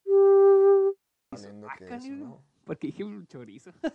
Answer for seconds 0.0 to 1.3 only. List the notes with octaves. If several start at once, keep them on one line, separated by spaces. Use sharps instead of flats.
G4